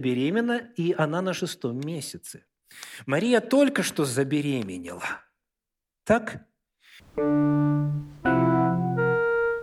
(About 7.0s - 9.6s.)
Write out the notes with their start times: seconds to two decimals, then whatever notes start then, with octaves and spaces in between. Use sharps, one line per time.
7.18 D3 D4
8.25 C3 F3 E4 F#5
8.98 A#4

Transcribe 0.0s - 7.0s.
беременна, и она на шестом месяце. Мария только что забеременела. Так?